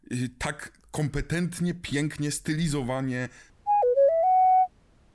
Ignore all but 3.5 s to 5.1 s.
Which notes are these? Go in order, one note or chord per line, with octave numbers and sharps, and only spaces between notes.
G#5
B4
C#5
E5
F#5